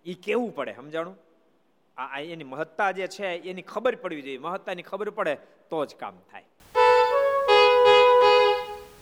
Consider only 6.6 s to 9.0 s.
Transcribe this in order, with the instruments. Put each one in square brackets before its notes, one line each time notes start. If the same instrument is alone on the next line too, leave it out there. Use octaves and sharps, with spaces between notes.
[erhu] A4 [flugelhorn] B4
[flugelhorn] C#5
[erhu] G#4 [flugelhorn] B4
[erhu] G#4
G#4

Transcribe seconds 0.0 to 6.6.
એ કેવું પડે, સમજાણું? આ એની મહત્તા જે છે, એની ખબર પડવી જોઈએ. મહત્તાની ખબર પડે તો જ કામ થાય.